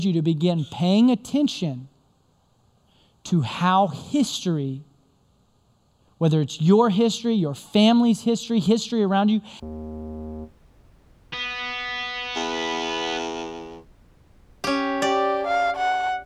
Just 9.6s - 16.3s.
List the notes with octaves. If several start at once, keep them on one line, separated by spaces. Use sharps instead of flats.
D#2
B3
E2
C#4 G4
G4 D5
F5
F#5